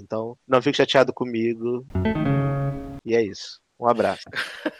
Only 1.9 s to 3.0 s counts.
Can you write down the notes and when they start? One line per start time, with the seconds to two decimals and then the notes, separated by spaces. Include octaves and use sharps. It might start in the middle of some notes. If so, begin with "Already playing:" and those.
1.95 F#2
2.05 A3
2.15 D#3
2.25 C#3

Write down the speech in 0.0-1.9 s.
Então, não fique chateado comigo.